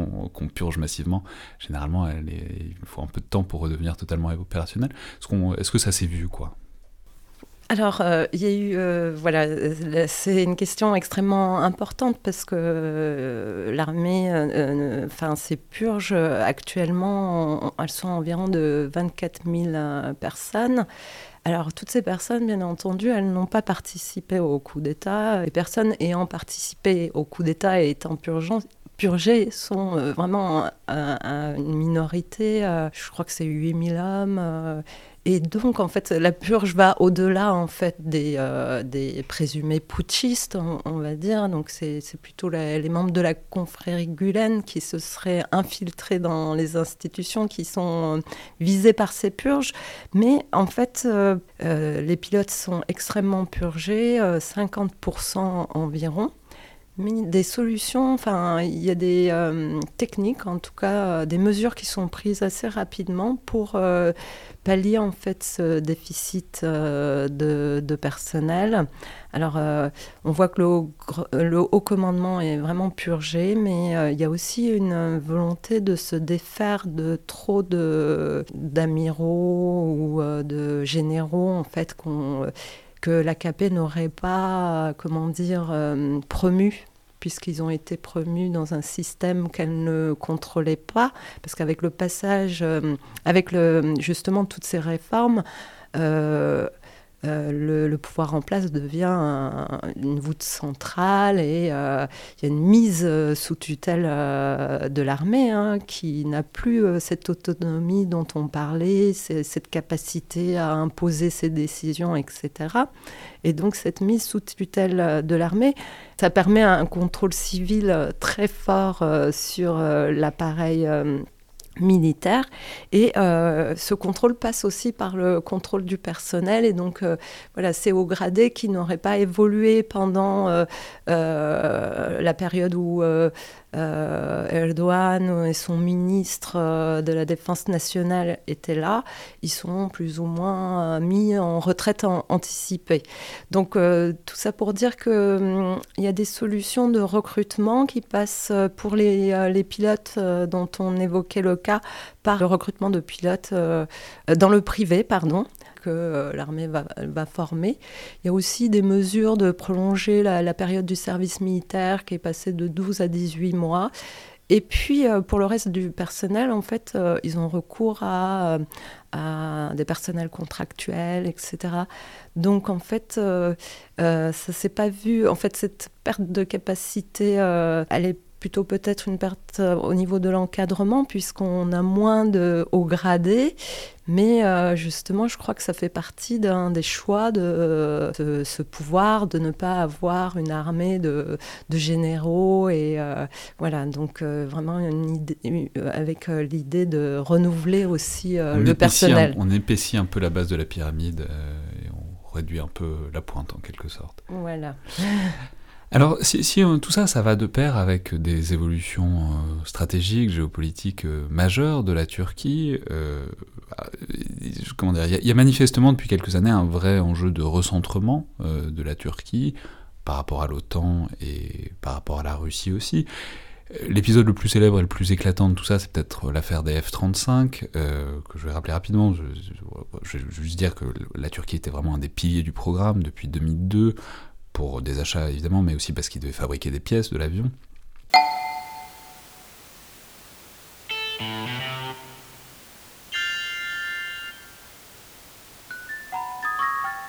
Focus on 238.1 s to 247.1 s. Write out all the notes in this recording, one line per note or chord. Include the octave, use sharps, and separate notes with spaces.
F#5 A5
A4
A2
B2
C3
F6 G6 A6 C7 F7 G7
F#6
A6
F#5 A#5 B5
D#6 G#6 A6
C#6 D#6 E6 G#6 A#6
G5 F6 A6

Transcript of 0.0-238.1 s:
qu'on purge massivement, généralement, il faut un peu de temps pour redevenir totalement opérationnelle. Est-ce, que ça s'est vu, quoi? Alors, euh, il y a eu, euh, voilà, c'est une question extrêmement importante parce que l'armée, enfin, ces purges actuellement, elles sont environ de 24 000 personnes. Alors, toutes ces personnes, bien entendu, elles n'ont pas participé au coup d'État. Les personnes ayant participé au coup d'État et étant purgées sont euh, vraiment une minorité. Euh, je crois que c'est 8000 hommes. Et donc, en fait, la purge va au-delà, en fait, des, euh, des présumés putschistes, on, va dire. Donc, c'est plutôt les membres de la confrérie Gulen qui se seraient infiltrés dans les institutions qui sont visées par ces purges. Mais, en fait, euh, euh, les pilotes sont extrêmement purgés, 50% environ. Des solutions, enfin, il y a des euh, techniques, en tout cas, euh, des mesures qui sont prises assez rapidement pour euh, pallier en fait ce déficit de, de, personnel. Alors, on voit que le, le, haut commandement est vraiment purgé, mais il y a aussi une volonté de se défaire de trop d'amiraux ou de généraux, en fait, qu'on que l'AKP n'aurait pas, comment dire, euh, promu puisqu'ils ont été promus dans un système qu'elle ne contrôlait pas, parce qu'avec le passage, euh, avec le, justement toutes ces réformes, euh, euh, le, pouvoir en place devient une voûte centrale et euh, il y a une mise euh, sous tutelle de l'armée hein, qui n'a plus cette autonomie dont on parlait, cette capacité à imposer ses décisions, etc. Et donc cette mise sous tutelle de l'armée, ça permet un contrôle civil très fort sur l'appareil militaire. Et euh, ce contrôle passe aussi par le contrôle du personnel. Et donc, euh, voilà, c'est au gradé qui n'aurait pas évolué pendant euh, la période où euh, Erdogan et son ministre euh, de la Défense nationale étaient là, ils sont plus ou moins euh, mis en retraite anticipée. Donc tout ça pour dire qu'il hum, il y a des solutions de recrutement qui passent pour les, les pilotes dont on évoquait le cas par le recrutement de pilotes dans le privé, pardon que euh, l'armée va, former. Il y a aussi des mesures de prolonger la, période du service militaire qui est passée de 12 à 18 mois. Et puis, euh, pour le reste du personnel, en fait, euh, ils ont recours à, des personnels contractuels, etc. Donc, en fait, ça ne s'est pas vu. En fait, cette perte de capacité, elle est plutôt peut-être une perte euh, au niveau de l'encadrement, puisqu'on a moins de hauts gradés. Mais euh, justement, je crois que ça fait partie d'un des choix de, ce pouvoir de ne pas avoir une armée de, généraux. Et euh, voilà, donc vraiment une idée, avec l'idée de renouveler aussi le personnel. on épaissit un peu la base de la pyramide et on réduit un peu la pointe en quelque sorte. Voilà. Alors, si, euh, tout ça, ça va de pair avec des évolutions euh, stratégiques, géopolitiques euh, majeures de la Turquie, comment dire, il y, a manifestement depuis quelques années un vrai enjeu de recentrement de la Turquie par rapport à l'OTAN et par rapport à la Russie aussi. L'épisode le plus célèbre et le plus éclatant de tout ça, c'est peut-être l'affaire des F-35, que je vais rappeler rapidement. Je, je, vais juste dire que la Turquie était vraiment un des piliers du programme depuis 2002 pour des achats évidemment, mais aussi parce qu'ils devaient fabriquer des pièces de l'avion.